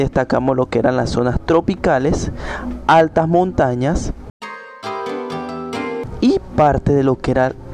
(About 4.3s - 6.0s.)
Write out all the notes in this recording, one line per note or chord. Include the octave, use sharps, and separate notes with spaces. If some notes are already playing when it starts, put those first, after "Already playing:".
C5 C#5 D#5 A#5
E4 G4 A#4 C5 D#5
B3 D4
E2 G4
E5
A#3 C4 D4 F4 F5